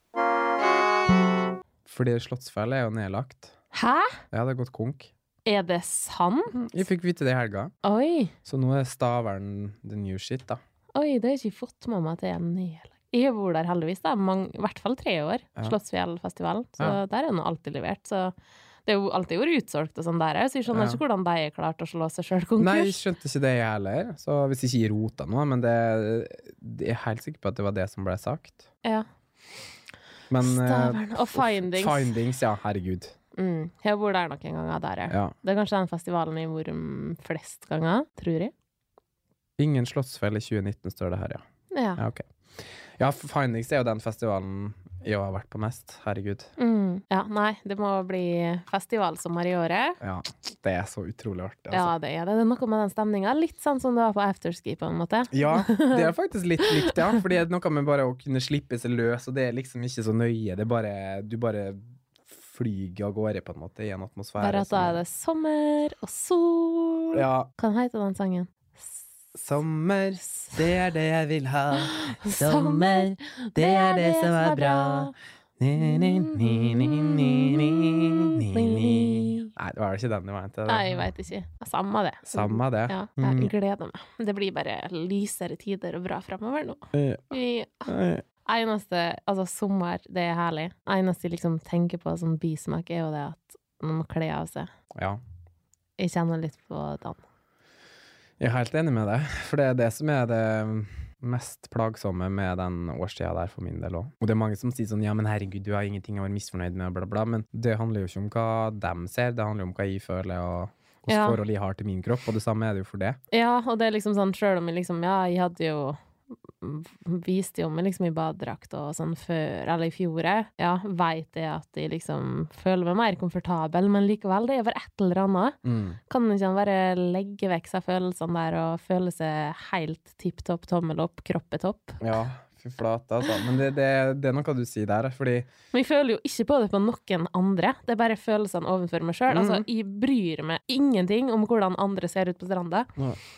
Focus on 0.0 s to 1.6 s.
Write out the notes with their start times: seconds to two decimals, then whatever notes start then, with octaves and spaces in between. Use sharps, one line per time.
0.16 A#3 C#4 F4 C6
0.60 G#3 F#4
1.09 C3 F#3 A4 B5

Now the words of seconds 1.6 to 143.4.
Fordi Slottsfjell er jo nedlagt. Hæ? Ja, det har gått konk. Er det sant? Jeg fikk vite det i helga. Oi. Så nå er Stavern the new shit, da. Oi, det har jeg ikke fått med meg at det er nedlagt. Jeg har vært der heldigvis, da. mange, I hvert fall tre år. Ja. Slottsfjellfestivalen. Så Ja. der er nå alltid levert. Så det er jo alltid vært utsolgt og sånn der òg, så jeg skjønner Ja. ikke hvordan de har klart å slå seg sjøl Nei, jeg skjønte ikke det, jeg heller. Så hvis jeg ikke gir rota noe, men det, jeg er helt sikker på at det var det som ble sagt. Ja. Men eh, Stavern. Og Findings. Findings, ja. Herregud. Mm. Jeg har vært der noen ganger, der, ja. Det er kanskje den festivalen jeg har vært flest ganger, tror jeg. Ingen Slottsfjell i 2019, står det her, ja. Ja. Ja, ok. Ja, Findings er jo den festivalen jeg har vært på mest. Herregud. Mm. ja, nei, det må bli festivalsommer i året. Ja, det er så utrolig artig, Ja, altså. det er det. Det er noe med den stemninga. Litt sånn som det var på afterski, på en måte. Ja, det er faktisk litt likt, ja. Fordi det er noe med bare å kunne slippe seg løs, og det er liksom ikke så nøye. Det er bare Du bare flyger av gårde, på en måte, i en atmosfære. Bare at da er det sommer og sol. Ja. Hva heter den sangen? Sommer, det er det jeg vil ha. Sommer, det er det som er bra. Ni, ni, ni, ni, ni, ni. Nei, det var ikke den du mente? Nei, jeg veit ikke. Samme det. Samme det. Ja, Mm. jeg gleder meg. Det blir bare lysere tider og bra fremover nå. Ja. Eh. Eneste Altså, sommer, det er herlig. Eneste jeg liksom tenker på som bismak, er jo det at man må kle av seg. Ja. Jeg kjenner litt på den. Jeg er helt enig med deg, for det er det som er det mest plagsomme med den årstida der for min del òg. Og det er mange som sier sånn ja, men herregud, du har ingenting å være misfornøyd med, bla, bla, men det handler jo ikke om hva dem ser, det handler jo om hva jeg føler, og hvordan Ja. forhold jeg har til min kropp, og det samme er det jo for det. Ja, og det er liksom sånn, sjøl om jeg liksom Ja, jeg hadde jo Viste jo meg liksom i badedrakt og sånn før, eller i fjor, ja, veit jeg at jeg liksom føler meg mer komfortabel, men likevel, det er bare et eller annet. Kan ikke han bare legge vekk seg følelsene der og føle seg helt tipp topp, tommel opp, kropp er topp? Ja, fy flate, altså. Men det, det, det er noe du sier der, fordi Men jeg føler jo ikke på det på noen andre. Det er bare følelsene overfor meg sjøl. Altså, Mhm. jeg bryr meg ingenting om hvordan andre ser ut på stranda, Ja.